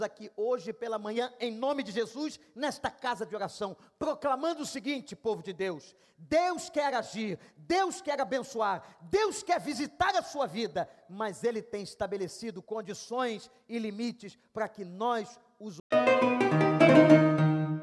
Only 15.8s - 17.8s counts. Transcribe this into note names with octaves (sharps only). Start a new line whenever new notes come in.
B3 D#5
C5
B3 B4
G4
D#3
G4
D#3 E4
C4
D#4
D#3 D#4
D#3